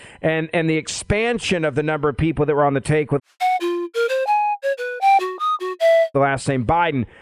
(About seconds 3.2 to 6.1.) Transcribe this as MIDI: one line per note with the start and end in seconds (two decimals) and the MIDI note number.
3.41 3.56 78
3.61 3.85 65
3.94 4.06 70
4.09 4.26 72
4.27 4.53 80
4.63 4.73 73
4.78 4.99 71
5.01 5.18 79
5.20 5.39 66
5.39 5.55 87
5.60 5.73 66
5.80 6.02 76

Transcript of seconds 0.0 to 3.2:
and, and the expansion of the number of people that were on the take with